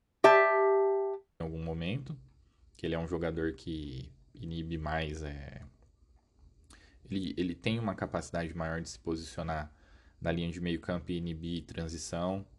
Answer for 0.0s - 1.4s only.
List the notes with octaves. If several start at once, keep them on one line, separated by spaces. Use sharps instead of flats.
G4 E5 A5